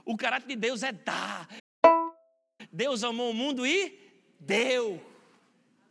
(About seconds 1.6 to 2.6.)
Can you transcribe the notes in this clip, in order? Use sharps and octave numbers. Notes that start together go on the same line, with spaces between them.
E4